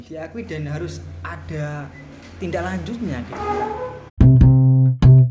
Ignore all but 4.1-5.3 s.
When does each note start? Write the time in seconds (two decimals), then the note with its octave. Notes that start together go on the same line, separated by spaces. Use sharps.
4.20 C3
4.41 C3
5.02 C3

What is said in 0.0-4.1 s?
Diakui dan harus ada tindak lanjutnya gitu.